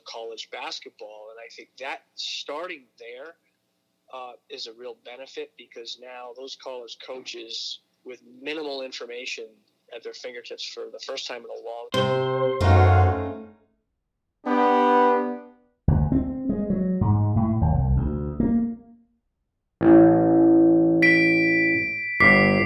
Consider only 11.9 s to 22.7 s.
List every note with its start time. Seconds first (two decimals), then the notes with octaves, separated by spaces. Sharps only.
11.94 C3 C5
12.61 F#2 A3 C#4 D#4 F#4 F5
14.45 B3 D4 G4
15.88 D2
16.12 C4
16.49 G#3
16.70 F#3
17.01 G#2
17.36 A2
17.61 D#2
17.74 C2
17.97 D2
18.40 A#3
19.81 A1
21.02 B6 D7
22.20 G1 D6 B6 C7